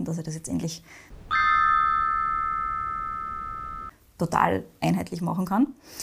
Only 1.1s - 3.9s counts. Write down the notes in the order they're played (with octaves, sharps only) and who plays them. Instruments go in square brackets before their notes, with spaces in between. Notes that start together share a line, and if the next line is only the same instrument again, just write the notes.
[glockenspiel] D#6 E6 G6 A6 C7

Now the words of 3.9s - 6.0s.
total einheitlich machen kann.